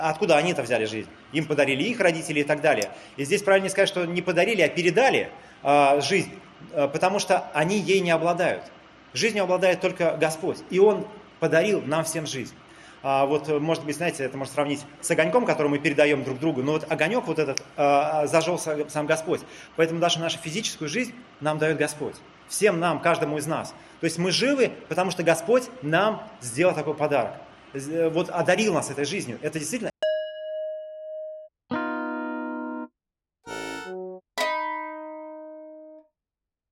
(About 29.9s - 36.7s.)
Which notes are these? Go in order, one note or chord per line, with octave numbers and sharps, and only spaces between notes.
D#5
B3 D#4 F4
A1 A4 A#4 F#5
F#3
D#4 B5